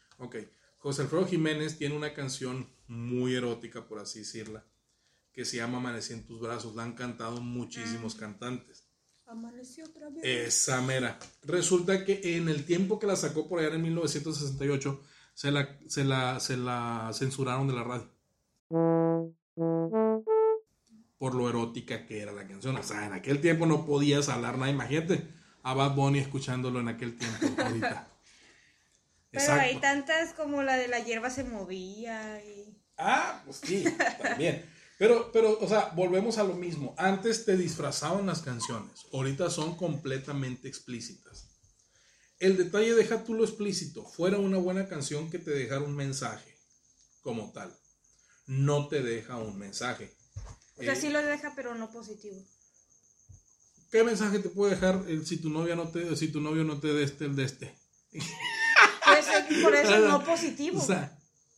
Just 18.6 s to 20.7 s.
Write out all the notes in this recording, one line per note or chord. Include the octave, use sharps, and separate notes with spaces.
E3
E3
A3
A4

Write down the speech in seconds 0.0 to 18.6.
Ok, José Alfredo Jiménez tiene una canción muy erótica, por así decirla, que se llama Amanecí en tus brazos. La han cantado muchísimos cantantes. Amaneció otra vez. Esa mera. Resulta que en el tiempo que la sacó por allá en 1968, se la, se la, se la censuraron de la radio